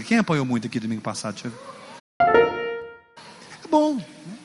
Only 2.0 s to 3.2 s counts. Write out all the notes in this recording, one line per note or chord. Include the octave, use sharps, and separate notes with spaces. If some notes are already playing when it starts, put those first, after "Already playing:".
F5
A4
A#4